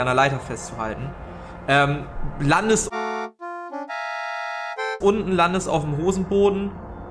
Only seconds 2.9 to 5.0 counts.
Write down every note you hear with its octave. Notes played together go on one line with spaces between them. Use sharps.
A3 F#4 F5 A#5 D6
F4
C#4 D4
E5 F5 G#5 A#5
A4 C5 G5 C6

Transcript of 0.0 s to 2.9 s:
an der Leiter festzuhalten. Ähm, landest